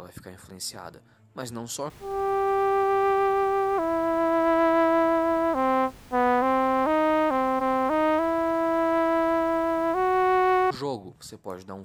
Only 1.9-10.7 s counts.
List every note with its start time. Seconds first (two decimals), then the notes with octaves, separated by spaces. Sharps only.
2.03 G4
3.79 E4
5.55 C4
6.13 B3
6.42 C4
6.86 D#4
7.31 C4
7.60 C4
7.90 D#4
8.19 E4
9.94 F#4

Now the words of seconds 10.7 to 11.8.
jogo, você pode dar um